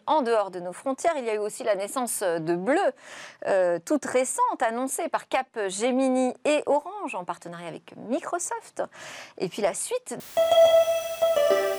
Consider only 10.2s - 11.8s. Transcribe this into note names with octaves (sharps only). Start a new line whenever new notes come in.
E5
E5
E5
E5
D5
G4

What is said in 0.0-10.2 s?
en dehors de nos frontières. Il y a eu aussi la naissance de Bleu, euh, toute récente, annoncée par Cap Gemini et Orange en partenariat avec Microsoft. Et puis la suite